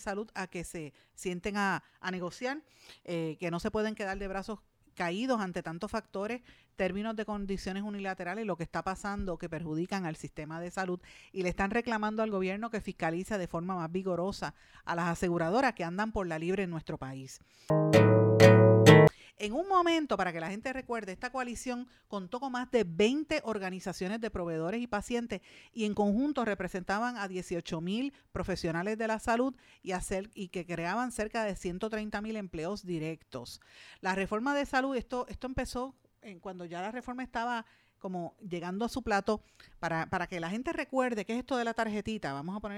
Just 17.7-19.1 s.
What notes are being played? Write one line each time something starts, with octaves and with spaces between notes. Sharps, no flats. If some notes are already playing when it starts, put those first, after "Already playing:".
Already playing: D#3 G#3 D#4
A2 F#3 B3
A2 F#3 B3
D#3 A3 E4